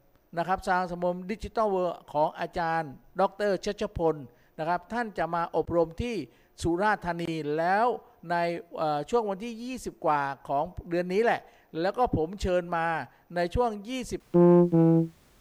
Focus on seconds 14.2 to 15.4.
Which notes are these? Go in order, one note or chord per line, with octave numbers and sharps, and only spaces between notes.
F3
E3